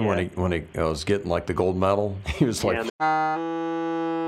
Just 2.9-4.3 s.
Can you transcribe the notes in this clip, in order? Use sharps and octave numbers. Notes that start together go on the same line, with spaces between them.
D#3
E3